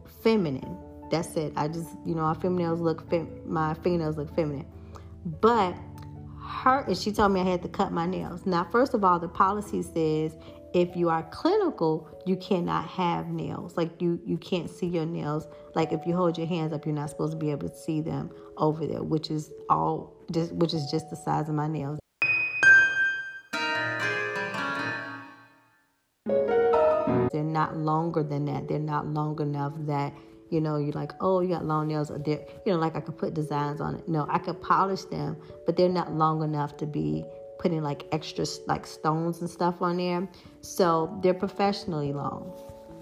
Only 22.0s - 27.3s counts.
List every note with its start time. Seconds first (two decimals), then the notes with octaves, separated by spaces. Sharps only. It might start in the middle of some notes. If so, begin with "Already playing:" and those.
22.22 D#7
22.63 G6
23.53 D#4 A#4 E5
23.75 A#2
23.99 G#4 C5 D5
24.35 G3
24.54 A3 C#4
24.75 A#2 D#4
26.26 G#3 C#5
26.48 A#4 F#5
26.73 D#5 E5 A5 A#5 E6
26.91 D#6
27.07 F#2 B2 F#3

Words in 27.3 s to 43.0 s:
They're not longer than that. They're not long enough that you know, you're like, oh, you got long nails. They're, you know, like I could put designs on it. No, I could polish them, but they're not long enough to be putting like extra like stones and stuff on there. So they're professionally long.